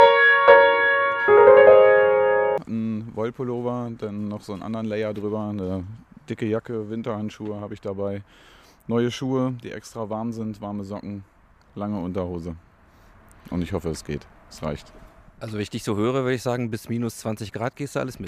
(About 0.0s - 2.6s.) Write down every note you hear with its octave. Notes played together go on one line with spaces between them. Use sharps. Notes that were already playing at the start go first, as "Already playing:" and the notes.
Already playing: A#4 C#5
A#4 C#5
G#4
A#4
C5
C#5
C5 D#5